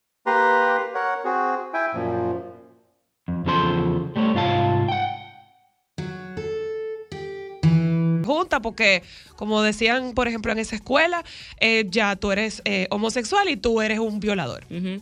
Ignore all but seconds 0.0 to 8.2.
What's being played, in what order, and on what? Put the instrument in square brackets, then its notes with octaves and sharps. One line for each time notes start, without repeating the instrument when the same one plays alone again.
[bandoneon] A#3 G4 B4 A#5 C6
A#4 C#5 F#5
C4 F#4 G#4
E4 E5 G5 G#5
F#2 A#2 F3
[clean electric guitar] F2
E2 C#3 F3 A4 C5 C6
G3 A3 C5 C#5
C2 G#2 F4 F5 A5
F#5 G5
[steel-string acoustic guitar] F#3
A4
G4
E3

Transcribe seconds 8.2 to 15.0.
juntas porque, como decían, por ejemplo, en esa escuela, eh, ya tú eres eh, homosexual y tú eres un violador.